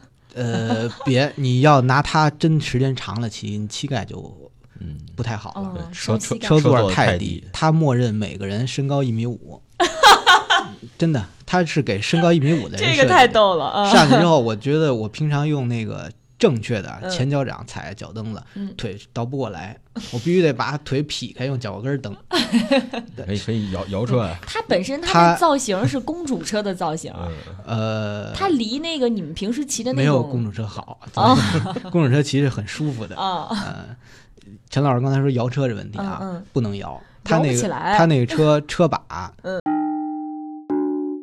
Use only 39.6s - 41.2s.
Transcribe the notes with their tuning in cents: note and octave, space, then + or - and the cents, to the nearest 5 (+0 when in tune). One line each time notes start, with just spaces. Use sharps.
D#4 -35 G5 +0
D4 +0 F#4 +0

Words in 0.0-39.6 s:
呃，别，你要拿它真时间长了骑，你膝盖就嗯，不太好了。哦，车车座车座太太低，它默认每个人身高一米五，真的，它是给身高一米五的人这个太设计的。逗了啊！上去之后，我觉得我平常用那个正确的嗯。前脚掌踩脚蹬子，嗯。腿倒不过来，我必须得把腿劈开，用脚跟儿蹬。可以可以摇摇车呀。它本身它它的造型是公主车的造型，嗯，呃，它离那个你们平时骑的那没有公主车好，哦。公主车骑着很舒服的。啊，呃，陈老师刚才说摇车这问题啊，嗯嗯。不能摇，它那个起来。他那个车车把、嗯。